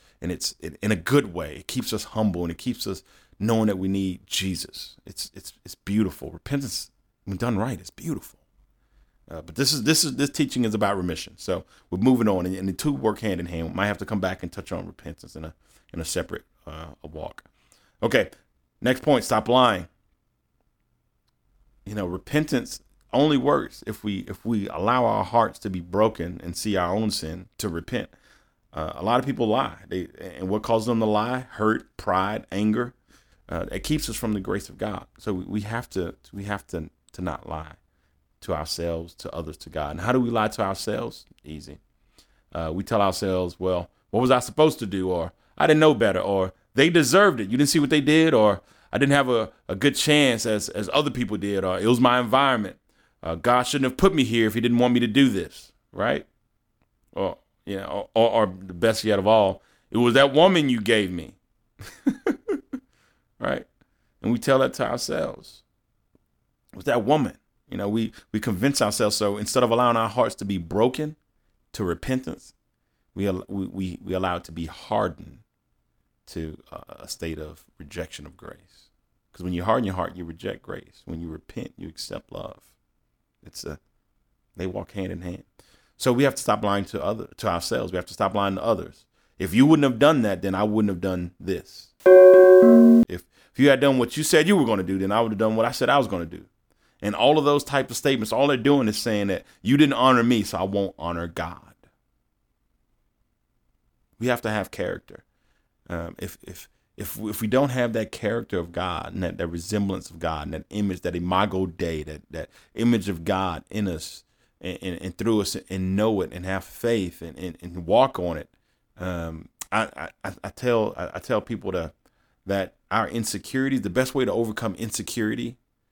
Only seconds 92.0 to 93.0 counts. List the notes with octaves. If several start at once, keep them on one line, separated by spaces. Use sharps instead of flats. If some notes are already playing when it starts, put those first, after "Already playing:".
F#4 C#5
F#4
A#3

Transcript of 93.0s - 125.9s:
If if you had done what you said you were going to do, then I would have done what I said I was going to do. And all of those type of statements, all they're doing is saying that you didn't honor me, so I won't honor God. We have to have character. Um, if if if if we don't have that character of God and that, that resemblance of God and that image, that imago Dei, that that image of God in us and, and, and through us, and know it and have faith and, and, and walk on it, um, I, I, I tell I, tell people to that our insecurities, the best way to overcome insecurity,